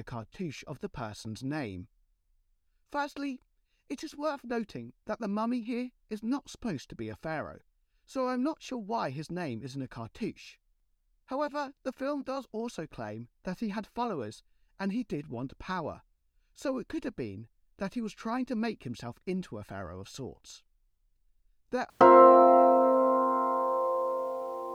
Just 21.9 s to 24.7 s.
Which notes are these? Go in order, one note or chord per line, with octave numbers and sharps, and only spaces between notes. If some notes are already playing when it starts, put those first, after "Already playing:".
C4 F4 A#4 E5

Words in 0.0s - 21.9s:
cartouche of the person's name. Firstly, it is worth noting that the mummy here is not supposed to be a pharaoh, so I'm not sure why his name is in a cartouche. However, the film does also claim that he had followers and he did want power, so it could have been that he was trying to make himself into a pharaoh of sorts. There